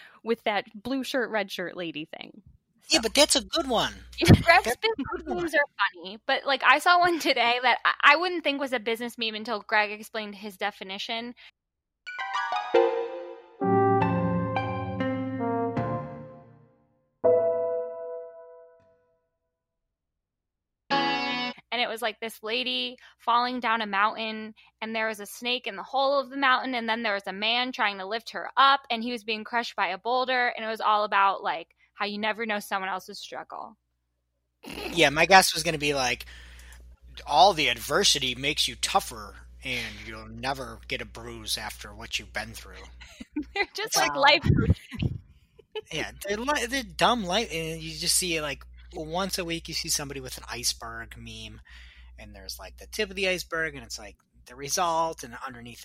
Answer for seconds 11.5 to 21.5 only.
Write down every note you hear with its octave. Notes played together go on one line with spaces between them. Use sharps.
F#6 D7
G5 B5 C6
A#5 B5 D6 F#6 G#6
F#5 G#5 D#6
F4 A#4 C5 G5 A5 B5
A2 F#3 C#4 G4
E2 F3 C5 A5
F#2 G5
C4
A#3
D2 A#2 D3 C5
B4 E5
E2 B3 C#4 G#5